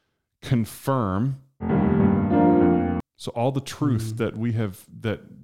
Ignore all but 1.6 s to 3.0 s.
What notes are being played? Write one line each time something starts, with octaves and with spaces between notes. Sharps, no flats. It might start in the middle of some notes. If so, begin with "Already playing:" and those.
Already playing: F1
D#2 D#3 G3
G2
F3 A#3 D4 F4
F2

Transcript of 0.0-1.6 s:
Confirm.